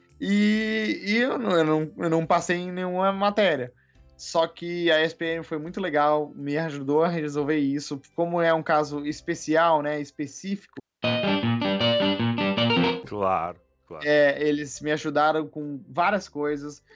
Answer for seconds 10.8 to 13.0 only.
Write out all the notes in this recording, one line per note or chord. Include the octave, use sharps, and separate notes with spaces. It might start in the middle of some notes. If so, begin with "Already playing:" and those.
A#2 D#5
G3 D4
A#2
G3 D4
A#2 D5
G3 D4
A#2
G3 D4
A#2 D5
A#4
F3 C4
A#4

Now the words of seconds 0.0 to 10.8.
e, e eu, não, eu, não, eu não passei em nenhuma matéria. Só que a SPM foi muito legal, me ajudou a resolver isso. Como é um caso especial, né, específico.